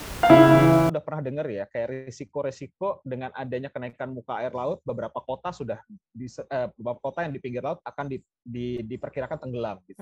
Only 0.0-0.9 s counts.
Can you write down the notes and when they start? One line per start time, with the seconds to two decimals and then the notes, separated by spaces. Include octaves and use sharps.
0.23 F5
0.30 C#3 E4 E5
0.53 E3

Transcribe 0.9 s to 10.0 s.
udah pernah dengar ya kayak risiko-risiko dengan adanya kenaikan muka air laut beberapa kota sudah di, uh, beberapa kota yang di pinggir laut akan di, di, diperkirakan tenggelam gitu